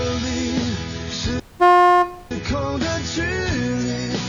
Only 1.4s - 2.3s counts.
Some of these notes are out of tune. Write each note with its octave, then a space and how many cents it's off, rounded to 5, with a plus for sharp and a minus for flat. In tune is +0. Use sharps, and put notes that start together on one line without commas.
F4 +35